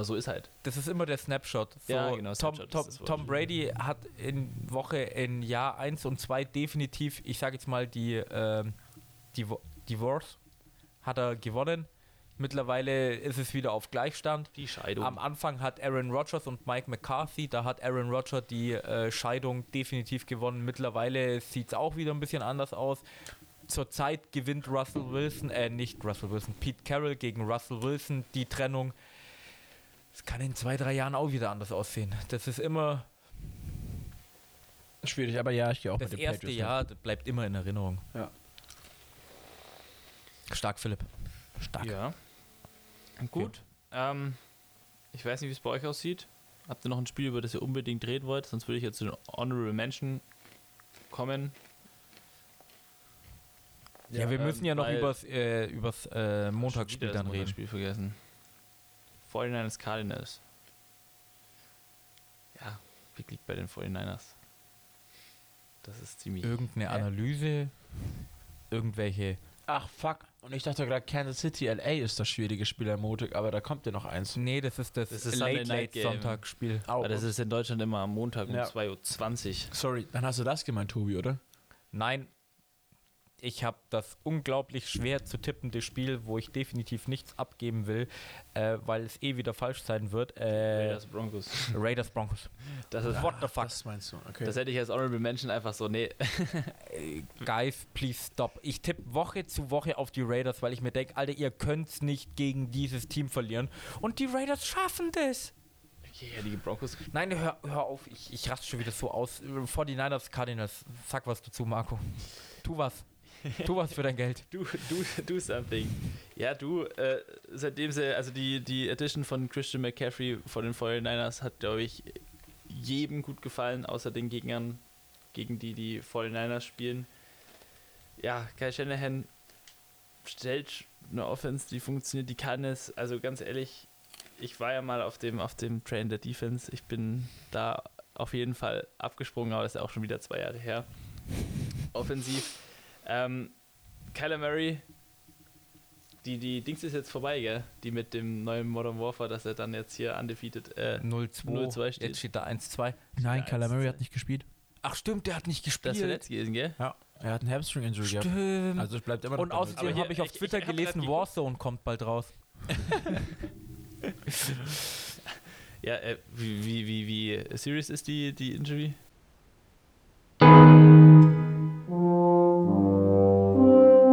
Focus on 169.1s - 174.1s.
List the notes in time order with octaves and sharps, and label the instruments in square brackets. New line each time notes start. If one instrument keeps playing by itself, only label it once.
[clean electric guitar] D#3 [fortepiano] B3 G#4 B4
[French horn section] F3
G2
C4